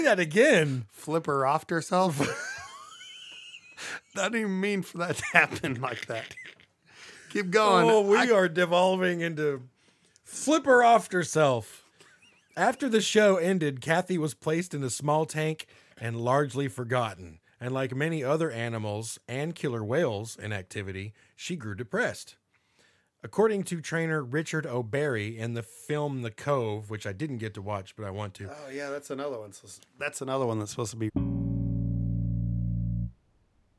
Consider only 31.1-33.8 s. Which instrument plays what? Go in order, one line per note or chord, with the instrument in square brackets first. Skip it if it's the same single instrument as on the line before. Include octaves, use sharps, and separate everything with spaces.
[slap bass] A#1 G3 C#4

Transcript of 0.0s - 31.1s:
that again. Flip her off herself. I didn't even mean for that to happen like that. Keep going. Oh, we I- are devolving into Flipper off herself. After the show ended, Kathy was placed in a small tank and largely forgotten. And like many other animals and killer whales in activity, she grew depressed. According to trainer Richard O'Barry in the film The Cove, which I didn't get to watch, but I want to. Oh yeah, that's another one. So- That's another one that's supposed to be